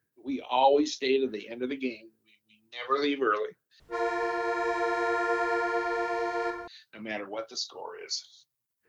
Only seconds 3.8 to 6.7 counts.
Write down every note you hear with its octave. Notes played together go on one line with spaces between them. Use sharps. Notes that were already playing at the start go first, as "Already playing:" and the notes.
F4 A#4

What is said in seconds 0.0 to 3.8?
we always stay to the end of the game. We, we never leave early,